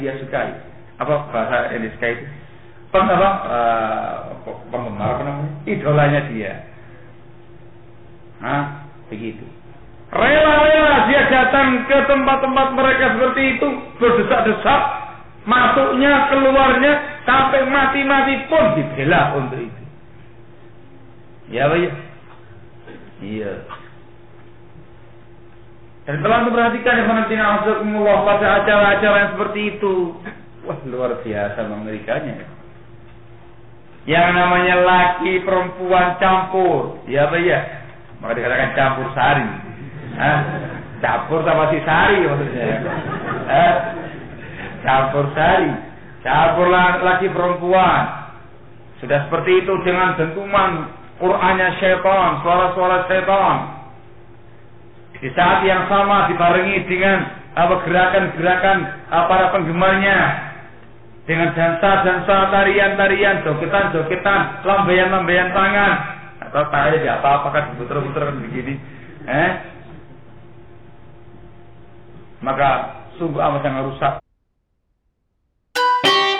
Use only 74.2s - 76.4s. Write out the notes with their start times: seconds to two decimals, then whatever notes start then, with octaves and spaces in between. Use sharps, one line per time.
75.75 B4 B5 G6
76.05 G4 D#5 G5 C#6